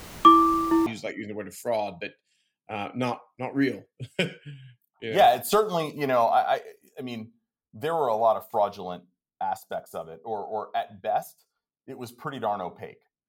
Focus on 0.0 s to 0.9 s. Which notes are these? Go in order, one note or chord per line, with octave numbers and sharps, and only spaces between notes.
E4 D6
E4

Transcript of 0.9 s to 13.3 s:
use like using the word of fraud but uh, not not real yeah. yeah it's certainly you know I, I i mean there were a lot of fraudulent aspects of it, or or at best, it was pretty darn opaque.